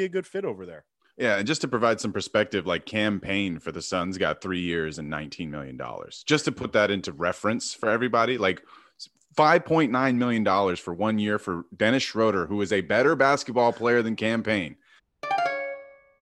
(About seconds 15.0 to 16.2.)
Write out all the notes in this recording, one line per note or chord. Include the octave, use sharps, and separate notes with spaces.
D5
G5
F5
C#5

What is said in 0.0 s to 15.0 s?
a good fit over there. Yeah, and just to provide some perspective, like Cam Payne for the Suns got three years and nineteen million dollars. Just to put that into reference for everybody, like five point nine million dollars for one year for Dennis Schroeder, who is a better basketball player than Cam Payne.